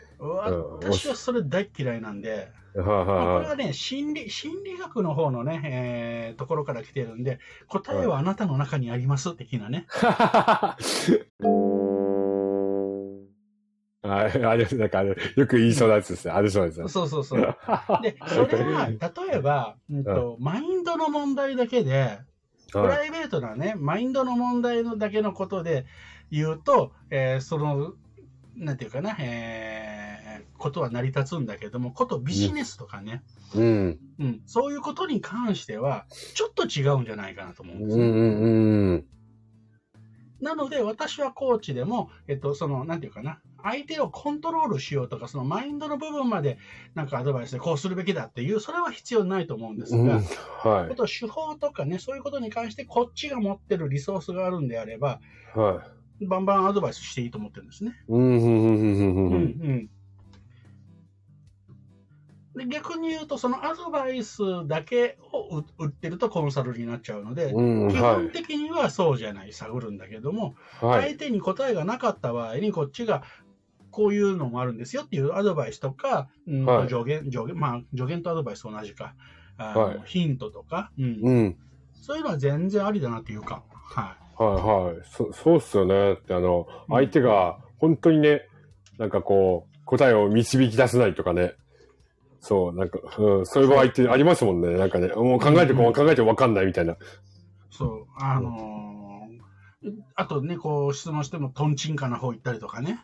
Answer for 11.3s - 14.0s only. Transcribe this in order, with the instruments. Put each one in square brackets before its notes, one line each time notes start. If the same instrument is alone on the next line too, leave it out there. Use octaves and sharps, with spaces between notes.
[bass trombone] G2 [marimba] G#3 A4 F5